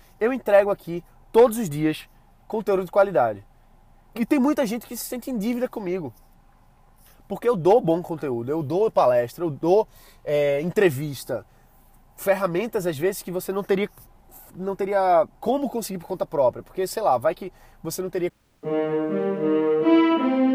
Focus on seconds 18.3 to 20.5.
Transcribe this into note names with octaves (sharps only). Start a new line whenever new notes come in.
D#3
G3
D#3
E4
C4